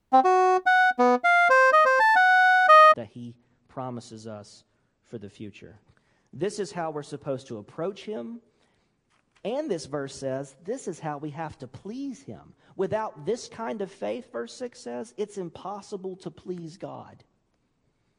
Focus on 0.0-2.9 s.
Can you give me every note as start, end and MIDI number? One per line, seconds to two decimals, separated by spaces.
0.13 0.20 60
0.24 0.57 66
0.66 0.90 78
0.99 1.15 59
1.24 1.48 77
1.50 1.70 72
1.73 1.84 75
1.85 1.99 72
1.99 2.15 81
2.16 2.66 78
2.69 2.91 75